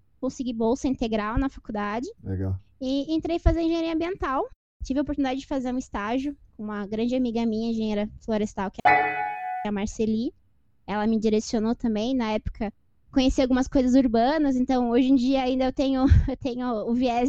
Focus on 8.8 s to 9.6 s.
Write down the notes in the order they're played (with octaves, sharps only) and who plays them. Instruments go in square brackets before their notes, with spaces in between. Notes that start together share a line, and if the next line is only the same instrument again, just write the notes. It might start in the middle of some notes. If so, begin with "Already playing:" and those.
[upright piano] F#5 G#5 A6 B6 C#7 D#7